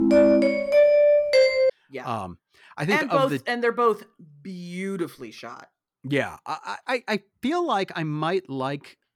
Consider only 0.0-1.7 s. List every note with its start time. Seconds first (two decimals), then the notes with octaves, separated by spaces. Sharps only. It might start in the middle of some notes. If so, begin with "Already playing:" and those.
Already playing: G#3 C4 E4
0.11 D5
0.42 C#5
0.72 D5
1.33 C5